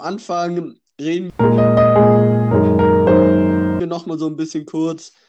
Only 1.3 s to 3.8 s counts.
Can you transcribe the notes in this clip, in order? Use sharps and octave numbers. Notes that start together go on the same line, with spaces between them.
A#2 G#3 A#4
D#5
D#5
A#2 G#3 G#4
F#2 D#3 G#3 A#4
A#4
F#2 D#3 G#3 C5